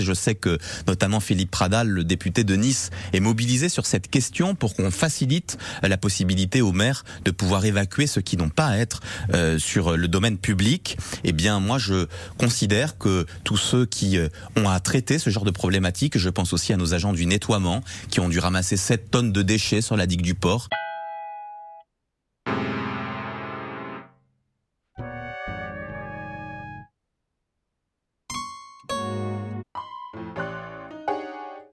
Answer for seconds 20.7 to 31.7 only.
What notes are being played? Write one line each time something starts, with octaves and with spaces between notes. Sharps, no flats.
E5 G#5 F#6 G6
F#2 A2 C3 G#3
D1 A#2 B3 G4 C#5 D5 F#5
G#1 F2 G#2
F1 G#2 D#3 G#5
C6 C#6
G#2 A#3 F#4 C#5
B5 C6
F2 A2
A1 G4 C#5 D5 C6 F#6
D#4
D4 D#4 G4 G#4 C#5 F#5